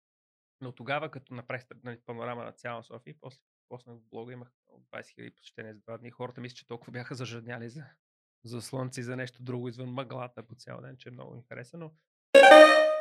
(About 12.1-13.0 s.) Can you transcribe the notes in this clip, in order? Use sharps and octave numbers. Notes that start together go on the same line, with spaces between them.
C#5
G5
D#5